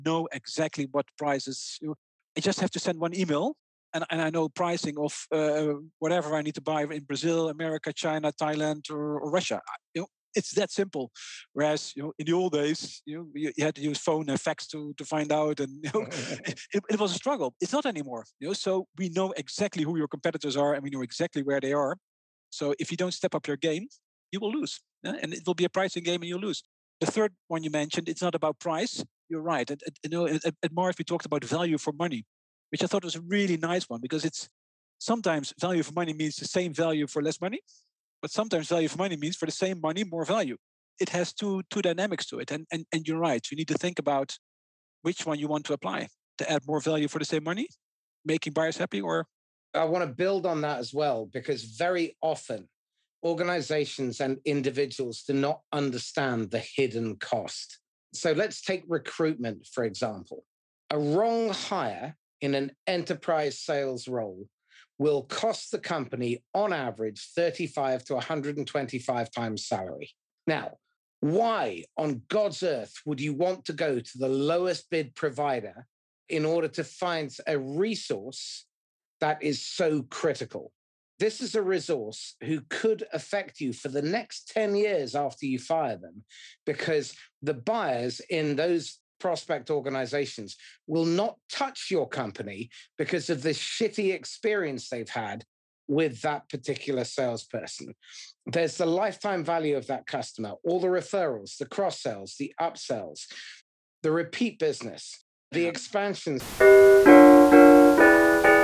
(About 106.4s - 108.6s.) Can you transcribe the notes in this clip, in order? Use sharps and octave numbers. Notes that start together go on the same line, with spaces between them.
G4 B4 D#5
D4 F4 A#4 C#5 F#5
D4 F4 A#4 C#5 F#5
E4 G#4 B4 D5 G5
E4 G#4 B4 D5 G5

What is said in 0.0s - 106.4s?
know exactly what prices. You know, I just have to send one email, and, and I know pricing of uh, whatever I need to buy in Brazil, America, China, Thailand, or, or Russia. You know, it's that simple. Whereas you know, in the old days, you know, you, had to use phone and fax to to find out, and you know, it, it, was a struggle. It's not anymore. You know, so we know exactly who your competitors are, and we know exactly where they are. So if you don't step up your game, you will lose. And it will be a pricing game and you'll lose. The third one you mentioned, it's not about price. You're right. At, at, you know, at, at Mars, we talked about value for money, which I thought was a really nice one because it's sometimes value for money means the same value for less money, but sometimes value for money means for the same money, more value. It has two, two dynamics to it. And, and, and you're right. You need to think about which one you want to apply to add more value for the same money, making buyers happy, or I want to build on that as well, because very often organizations and individuals do not understand the hidden cost. So let's take recruitment, for example. A wrong hire in an enterprise sales role will cost the company on average 35 to 125 times salary. Now, why on God's earth would you want to go to the lowest bid provider in order to find a resource that is so critical. This is a resource who could affect you for the next 10 years after you fire them because the buyers in those prospect organizations will not touch your company because of the shitty experience they've had with that particular salesperson. There's the lifetime value of that customer, all the referrals, the cross sells, the upsells, the repeat business the expansion